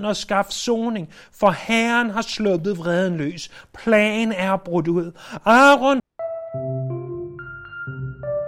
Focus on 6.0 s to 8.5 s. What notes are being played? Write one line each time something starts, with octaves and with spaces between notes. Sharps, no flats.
E5
C3
F4
G1
F6
F6
C3
A#1
D5